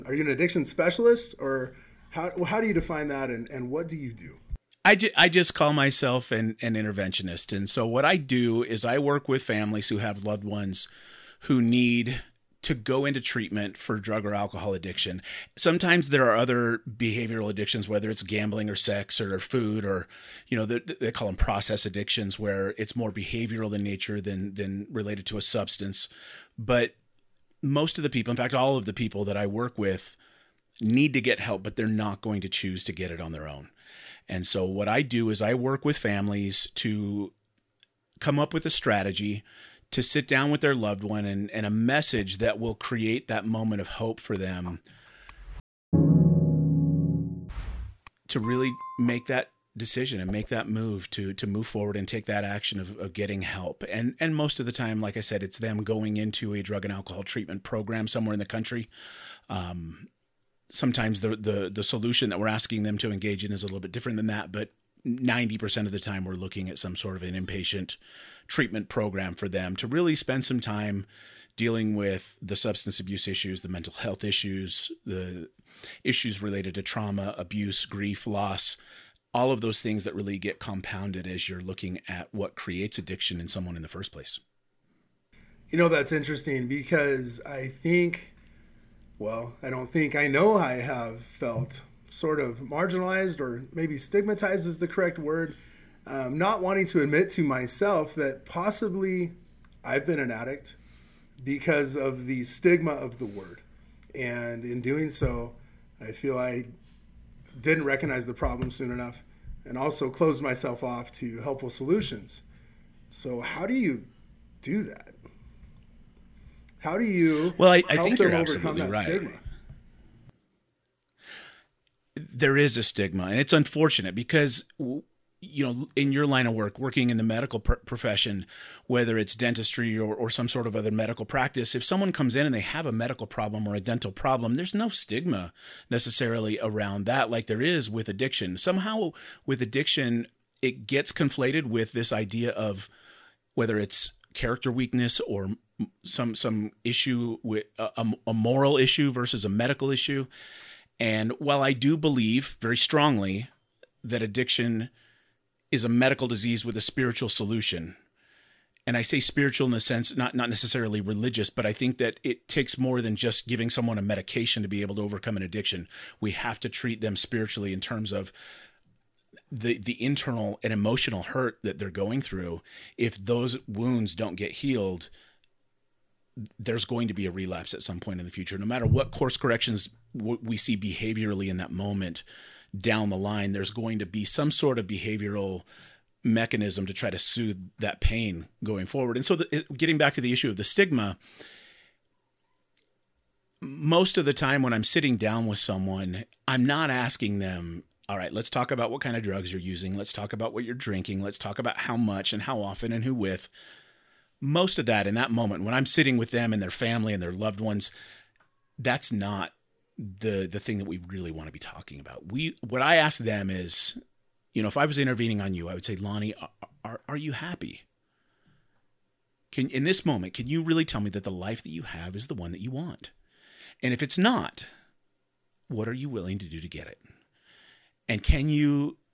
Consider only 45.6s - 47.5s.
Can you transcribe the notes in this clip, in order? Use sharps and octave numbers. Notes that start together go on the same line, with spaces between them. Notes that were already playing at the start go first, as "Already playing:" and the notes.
F2 B2 D#3 F3 G#3 C#4